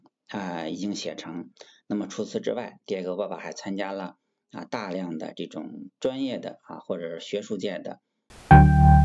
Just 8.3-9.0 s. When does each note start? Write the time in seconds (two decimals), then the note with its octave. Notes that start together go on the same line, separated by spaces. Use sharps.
8.51 D2 D3 F#3 G5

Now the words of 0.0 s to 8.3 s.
啊已经写成，那么除此之外，第二个爸爸还参加了啊大量的这种专业的啊或者是学术界的